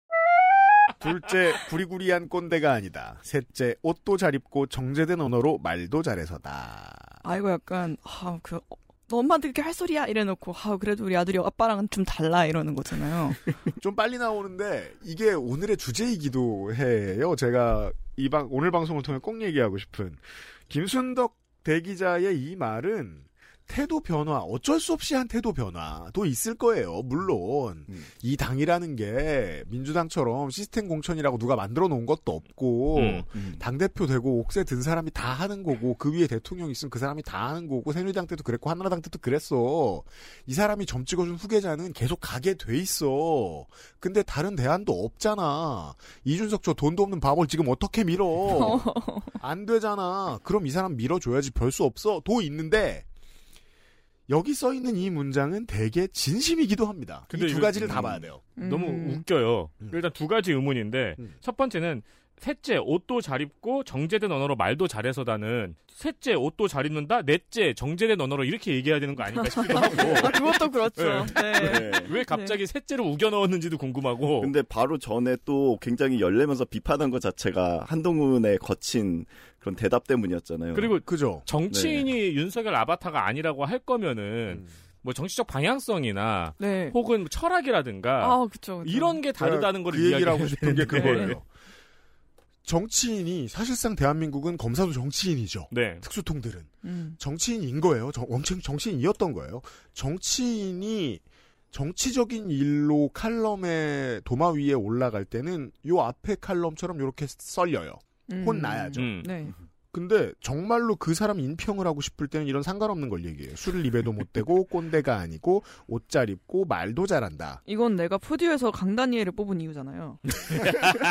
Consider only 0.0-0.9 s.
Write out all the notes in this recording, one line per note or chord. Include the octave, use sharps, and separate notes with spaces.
E5
F5
F#5
G5
G#5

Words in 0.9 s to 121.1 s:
둘째, 구리구리한 꼰대가 아니다. 셋째, 옷도 잘 입고 정제된 언어로 말도 잘해서다. 아 이거 약간 아 그 너 엄마한테 그렇게 할 소리야 이래놓고 아 그래도 우리 아들이 아빠랑은 좀 달라 이러는 거잖아요. 좀 빨리 나오는데 이게 오늘의 주제이기도 해요. 제가 이 방 오늘 방송을 통해 꼭 얘기하고 싶은 김순덕 대기자의 이 말은 태도 변화, 어쩔 수 없이 한 태도 변화도 있을 거예요. 물론 이 당이라는 게 민주당처럼 시스템 공천이라고 누가 만들어 놓은 것도 없고 음, 당 대표 되고 옥새 든 사람이 다 하는 거고 그 위에 대통령 있으면 그 사람이 다 하는 거고 새누리당 때도 그랬고 한나라당 때도 그랬어. 이 사람이 점 찍어준 후계자는 계속 가게 돼 있어. 근데 다른 대안도 없잖아. 이준석 저 돈도 없는 바보를 지금 어떻게 밀어? 안 되잖아. 그럼 이 사람 밀어줘야지 별 수 없어. 도 있는데 여기 써 있는 이 문장은 되게 진심이기도 합니다. 이 두 가지를 다 음, 봐야 돼요. 너무 음. 웃겨요. 일단 두 가지 의문인데 첫 번째는 셋째 옷도 잘 입고 정제된 언어로 말도 잘해서다는 셋째 옷도 잘 입는다 넷째 정제된 언어로 이렇게 얘기해야 되는 거 아닌가 싶기도 하고 아, 그것도 그렇죠. 네. 네. 왜 갑자기 셋째를 우겨 넣었는지도 궁금하고 근데 바로 전에 또 굉장히 열내면서 비판한 것 자체가 한동훈의 거친 그런 대답 때문이었잖아요. 그리고 그죠. 정치인이 윤석열 아바타가 아니라고 할 거면은 뭐 정치적 방향성이나 네. 혹은 뭐 철학이라든가 아, 그쵸, 그쵸. 이런 게 다르다는 걸그 얘기를 하고 이야기해야 싶은 게. 그거예요. 정치인이 사실상 대한민국은 검사도 정치인이죠. 네. 특수통들은 음. 정치인인 거예요. 정, 정치인이었던 거예요. 정치인이 정치적인 일로 칼럼의 도마 위에 올라갈 때는 요 앞에 칼럼처럼 이렇게 썰려요. 음. 혼 나야죠. 음. 네. 근데 정말로 그 사람 인평을 하고 싶을 때는 이런 상관없는 걸 얘기해요. 술을 입에도 못 대고 꼰대가 아니고 옷 잘 입고 말도 잘한다. 이건 내가 푸듀에서 강다니엘을 뽑은 이유잖아요.